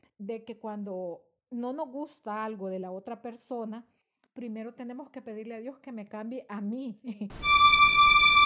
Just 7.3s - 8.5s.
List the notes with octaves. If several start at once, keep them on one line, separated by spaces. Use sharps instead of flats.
D6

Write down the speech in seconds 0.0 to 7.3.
de que cuando no nos gusta algo de la otra persona, primero tenemos que pedirle a Dios que me cambie a mí,